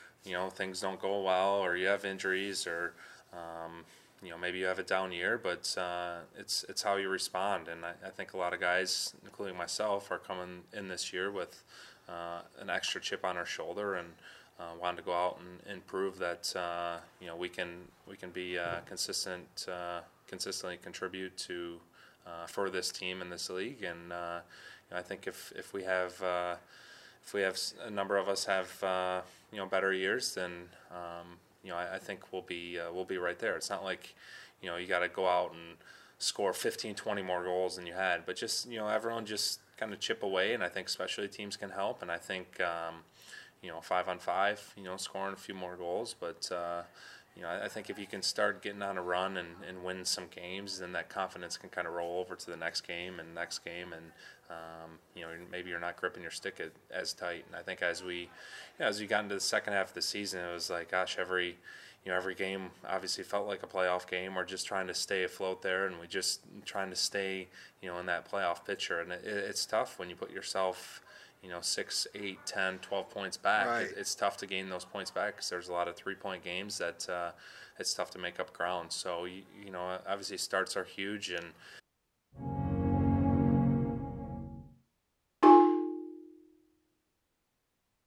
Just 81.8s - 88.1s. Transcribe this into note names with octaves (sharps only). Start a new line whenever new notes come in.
F#1 D#2 C3 A#3 C#4
D#4 F4 G4 A4 G#5 C#6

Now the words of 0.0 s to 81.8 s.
you know things don't go well or you have injuries or um, you know maybe you have a down year, but uh, it's it's how you respond. And I, I, think a lot of guys, including myself, are coming in this year with uh, an extra chip on our shoulder and uh, wanting to go out and, and prove that uh, you know we can we can be uh, consistent, uh, consistently contribute to for this team in this league. And you know, I think if if we have if we have a number of us have you know better years, then um, you know, I, I think we'll be uh, we'll be right there. It's not like, you know, you got to go out and score 15, 20 more goals than you had, but just you know, everyone just kind of chip away, and I think specialty teams can help, and I think, um, you know, five on five, you know, scoring a few more goals, but. You know, I, think if you can start getting on a run and, and win some games, then that confidence can kind of roll over to the next game and next game, and um, you know, maybe you're not gripping your stick as tight. And I think as we, you know, as we got into the second half of the season, it was like, gosh, every, you know, every game obviously felt like a playoff game. We're just trying to stay afloat there, and we just trying to stay, you know, in that playoff picture. And it, it's tough when you put yourself you know, six, eight, 10, 12 points back, right. it's tough to gain those points back because there's a lot of three point games that uh, it's tough to make up ground. So, you, you, know, obviously starts are huge. And